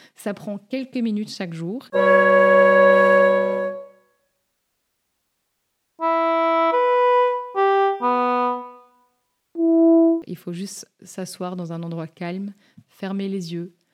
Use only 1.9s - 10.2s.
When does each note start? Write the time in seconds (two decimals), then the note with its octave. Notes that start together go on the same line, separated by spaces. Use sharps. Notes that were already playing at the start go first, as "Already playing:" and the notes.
1.94 B2 G3 C#5
6.01 E4
6.73 B4
7.56 G4
8.02 B3
9.58 E4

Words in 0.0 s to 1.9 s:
Ça prend quelques minutes chaque jour.